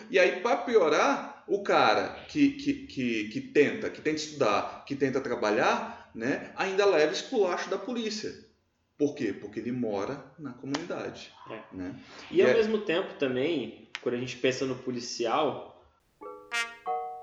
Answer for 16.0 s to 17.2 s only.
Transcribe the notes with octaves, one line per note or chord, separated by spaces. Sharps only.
D#4 G#4 B4
A#3
A#4 D#5 F#5 C#6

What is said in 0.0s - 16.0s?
E aí, para piorar, o cara que, que, que, que, tenta, que tenta estudar, que tenta trabalhar, né, ainda leva esculacho da polícia. Por quê? Porque ele mora na comunidade. É. Né? E, e ao é... mesmo tempo também, quando a gente pensa no policial,